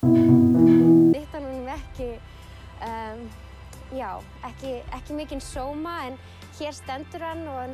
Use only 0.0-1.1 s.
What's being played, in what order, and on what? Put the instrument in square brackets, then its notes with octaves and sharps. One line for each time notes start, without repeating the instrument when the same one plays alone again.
[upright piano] B2 E4
B2
E3
E3